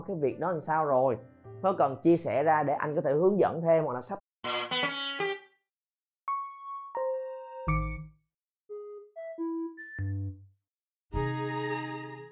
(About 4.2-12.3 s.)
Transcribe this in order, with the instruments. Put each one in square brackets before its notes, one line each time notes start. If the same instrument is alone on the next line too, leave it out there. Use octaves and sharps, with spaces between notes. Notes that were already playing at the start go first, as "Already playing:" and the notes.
[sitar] A#2
B3
C#4
G4
[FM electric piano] C#6
C5 A#5
A1 D#3 D6 C#7
[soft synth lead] G#4
E5
E4
A6
G2
[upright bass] C3 D#3 [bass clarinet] D#4 [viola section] G#4 A#5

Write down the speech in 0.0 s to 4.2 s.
Cái việc đó làm sao rồi? Có cần chia sẻ ra để anh có thể hướng dẫn thêm hoặc là sắp